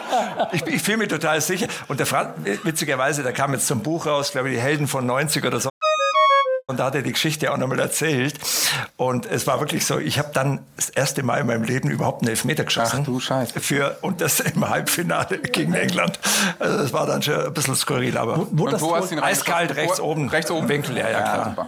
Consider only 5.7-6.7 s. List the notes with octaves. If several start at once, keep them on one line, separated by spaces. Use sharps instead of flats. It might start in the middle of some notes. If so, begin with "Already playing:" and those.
D#5 D#6
C#5
D#5 C#6
C#5
C5